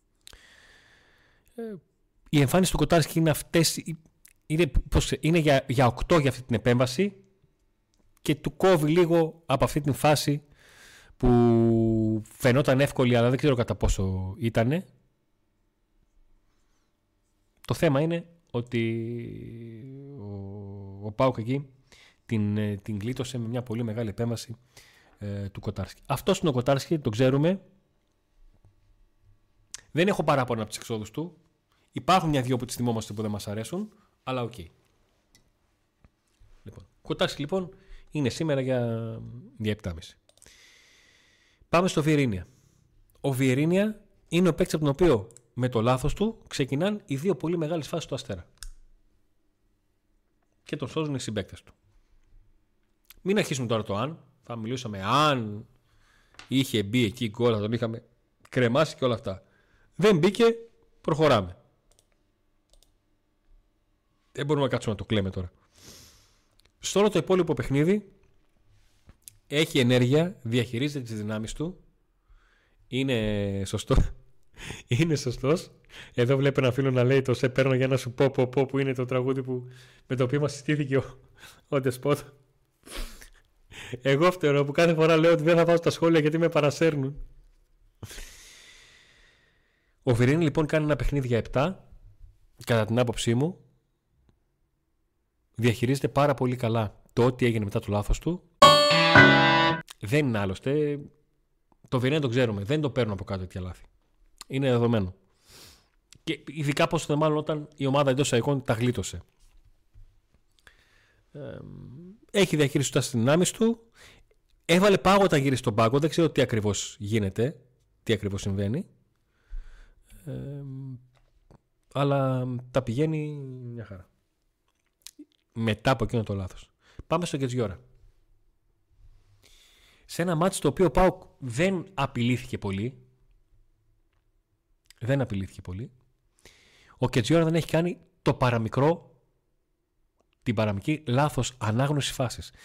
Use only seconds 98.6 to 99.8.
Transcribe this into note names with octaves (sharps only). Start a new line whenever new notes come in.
D4 C#6
E3
C#2 F#6 G6 B6